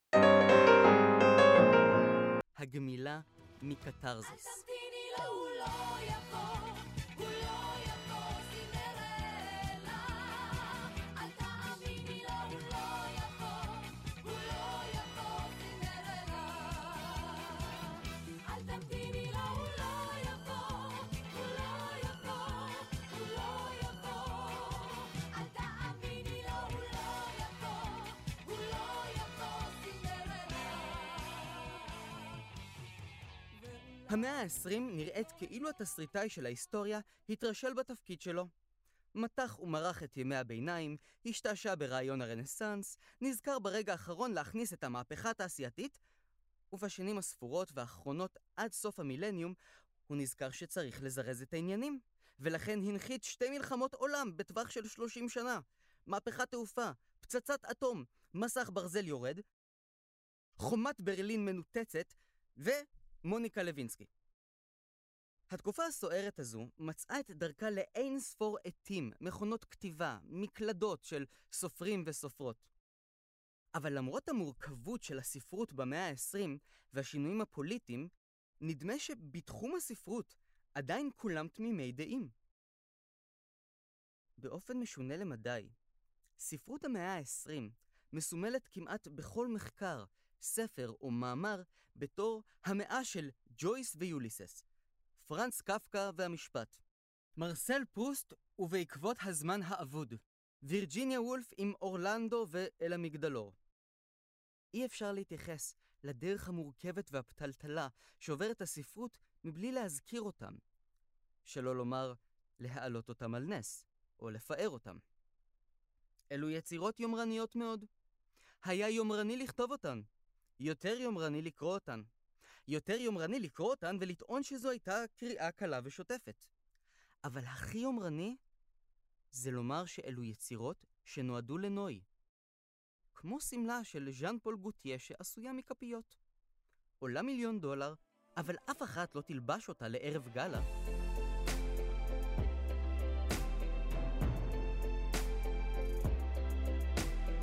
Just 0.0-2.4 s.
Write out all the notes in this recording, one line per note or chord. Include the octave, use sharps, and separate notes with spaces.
G2 G3 C4 D#5
C#5
C#5
G2 G3 C4 C5
A#4
G#2 G3 C4 G#4
G#2 G3 C4 C5
C#5
A#1 A#2 F3 G#3 C4 C5
A#4
A#1 A#2 F3 G#3 C4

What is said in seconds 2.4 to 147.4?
הגמילה מקתרזיס. תמתיני לו, המאה ה-20 נראית כאילו התסריטאי של ההיסטוריה התרשל בתפקיד שלו. מתח ומרח את ימי הביניים, השתעשע ברעיון הרנסאנס, נזכר ברגע האחרון להכניס את המהפכה התעשייתית, ובשנים הספורות והאחרונות עד סוף המילניום, הוא נזכר שצריך לזרז את העניינים, ולכן הנחית שתי מלחמות עולם בטווח של 30 שנה. מהפכת תעופה, פצצת אטום, מסך ברזל יורד, חומת ברלין מנותצת, ומוניקה לוינסקי. התקופה הסוערת הזו מצאה את דרכה לאין ספור עטים, מכונות כתיבה, מקלדות של סופרים וסופרות. אבל למרות המורכבות של הספרות במאה ה-20 והשינויים הפוליטיים, נדמה שבתחום הספרות עדיין כולם תמימי דעים. באופן משונה למדי, ספרות המאה ה-20 מסומלת כמעט בכל מחקר, ספר או מאמר בתור המאה של ג'ויס ויוליסס, פרנץ קפקא והמשפט, מרסל פרוסט ובעקבות הזמן האבוד, וירג'יניה וולף עם אורלנדו ואל המגדלור. אי אפשר להתייחס לדרך המורכבת והפתלתלה שעוברת הספרות מבלי להזכיר אותם, שלא לומר להעלות אותם על נס, או לפאר אותם. אלו יצירות יומרניות מאוד. היה יומרני לכתוב אותן, יותר יומרני לקרוא אותן. יותר יומרני לקרוא אותן ולטעון שזו הייתה קריאה קלה ושוטפת. אבל הכי יומרני זה לומר שאלו יצירות שנועדו לנוי. כמו שמלה של ז'אן פול גוטיה שעשויה מכפיות. עולה מיליון דולר, אבל אף אחת לא תלבש אותה לערב גאלה.